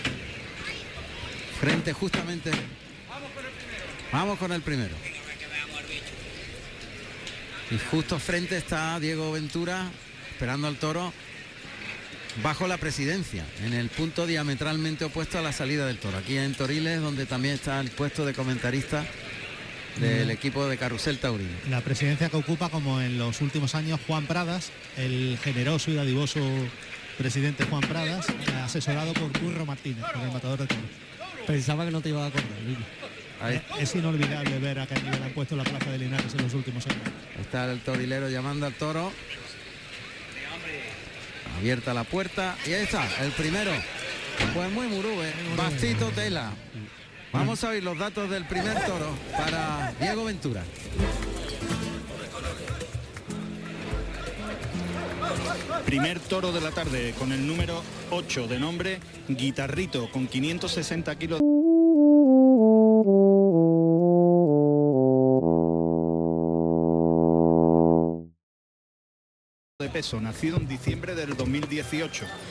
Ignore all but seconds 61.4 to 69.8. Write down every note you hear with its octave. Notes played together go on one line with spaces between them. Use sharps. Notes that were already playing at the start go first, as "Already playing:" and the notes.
Already playing: D4
E4
D4
C4
A3
G3
E3
F3
D3
C3
E2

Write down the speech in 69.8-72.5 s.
de peso, nacido en diciembre del 2018,